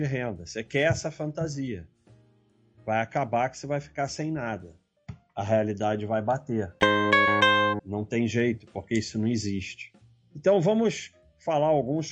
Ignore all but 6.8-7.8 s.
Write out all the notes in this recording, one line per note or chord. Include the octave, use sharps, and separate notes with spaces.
G#2 C5
C#5
G#2
C5